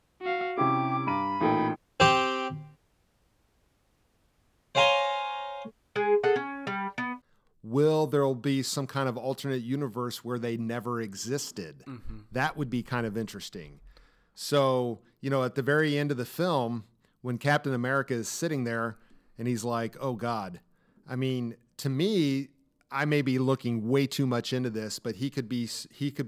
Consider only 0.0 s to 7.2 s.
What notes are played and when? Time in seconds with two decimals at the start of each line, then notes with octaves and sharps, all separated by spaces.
0.22 F#4 F5
0.58 C3 C#4 E4 G4 D6
1.07 G2 A#5 B5 D#7
1.41 A1 A#2 D#4 A4 G5
2.00 C4 G4
4.75 C5 C#5 F5 G#5 A#5 C6
5.96 G#3 G#4
6.23 G#4 A4 F#5
6.36 C#4
6.67 G3
6.98 B3